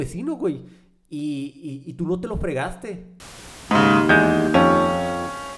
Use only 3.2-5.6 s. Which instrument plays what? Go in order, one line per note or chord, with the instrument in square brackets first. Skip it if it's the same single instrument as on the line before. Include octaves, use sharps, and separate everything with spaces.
[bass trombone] D#2 [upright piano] G#2 C#3
[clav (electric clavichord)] E2 G#3 [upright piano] G6
[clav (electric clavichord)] F2 [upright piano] C#4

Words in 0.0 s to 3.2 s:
vecino, güey. Y, y, tú no te lo fregaste.